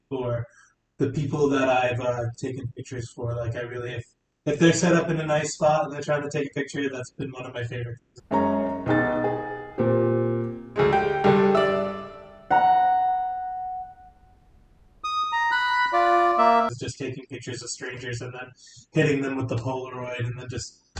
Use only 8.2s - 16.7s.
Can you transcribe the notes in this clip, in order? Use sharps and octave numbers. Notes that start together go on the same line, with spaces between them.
F#2 G#3 C#4 C#5 A#5
B1 D#4 G#4 A6
G#4
A#2 C4 G4
D2 G#2 G#3
G4
G2 D3 G3
D5 E5
F#5 A#5 F#6
D#6
A#5
B5 F#6
F4 D5
A#3 E5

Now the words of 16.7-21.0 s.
Is just taking pictures of strangers and then hitting them with the Polaroid and then just